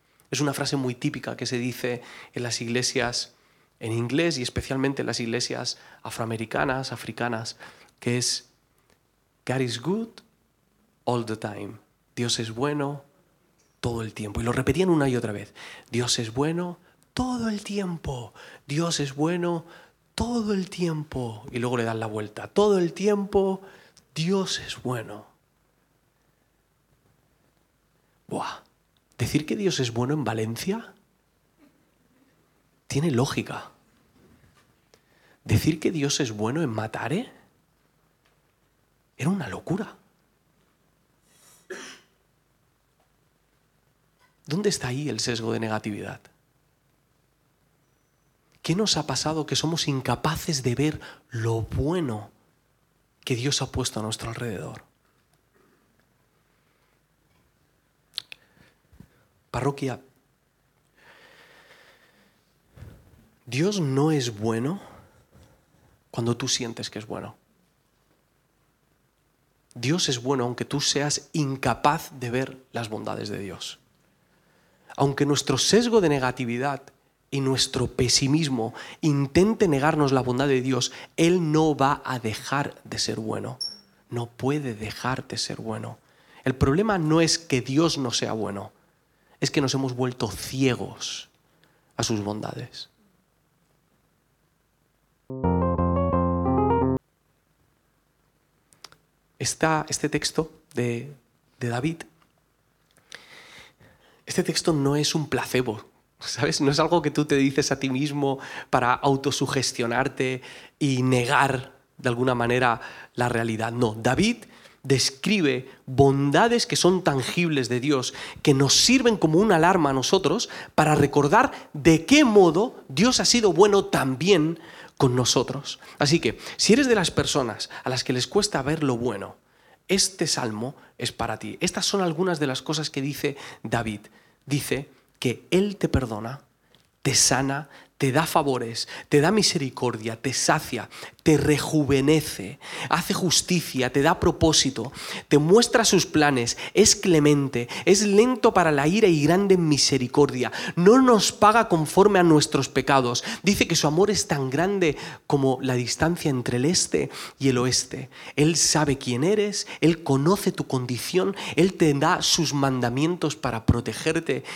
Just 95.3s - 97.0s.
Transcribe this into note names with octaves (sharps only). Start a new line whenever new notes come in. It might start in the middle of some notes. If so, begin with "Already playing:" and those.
Already playing: C3
F2 A#4
C5
F2 C5
C#5
F2 C5
C3 G4
G#4
A#4
C3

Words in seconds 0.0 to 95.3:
Es una frase muy típica que se dice en las iglesias en inglés y especialmente en las iglesias afroamericanas, africanas, que es God is good all the time. Dios es bueno todo el tiempo. Y lo repetían una y otra vez. Dios es bueno todo el tiempo. Dios es bueno todo el tiempo. Y luego le dan la vuelta. Todo el tiempo Dios es bueno. Buah. Decir que Dios es bueno en Valencia tiene lógica. Decir que Dios es bueno en Matare era una locura. ¿Dónde está ahí el sesgo de negatividad? ¿Qué nos ha pasado que somos incapaces de ver lo bueno que Dios ha puesto a nuestro alrededor? Parroquia, Dios no es bueno cuando tú sientes que es bueno. Dios es bueno aunque tú seas incapaz de ver las bondades de Dios. Aunque nuestro sesgo de negatividad y nuestro pesimismo intente negarnos la bondad de Dios, Él no va a dejar de ser bueno. No puede dejar de ser bueno. El problema no es que Dios no sea bueno, es que nos hemos vuelto ciegos a sus bondades.